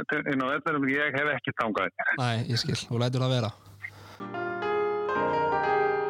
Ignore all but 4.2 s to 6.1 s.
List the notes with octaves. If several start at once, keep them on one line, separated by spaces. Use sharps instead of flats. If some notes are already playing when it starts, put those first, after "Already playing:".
Already playing: A#2 G3 D4
F4
G#4
C5
F2 D3 G#3 A#4
A#4
G4
G#4
G4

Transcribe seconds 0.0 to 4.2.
inn á veldarum ég hef ekki tangað Nei, ég skil, þú lætur það vera.